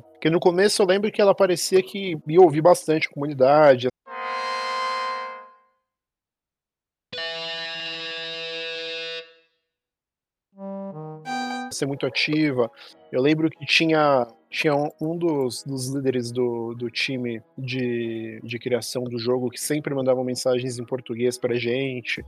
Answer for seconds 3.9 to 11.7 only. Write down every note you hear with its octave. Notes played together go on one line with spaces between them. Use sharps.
G#3 A#3 B3 C5
B4 E5
G3
D#3
B3 G5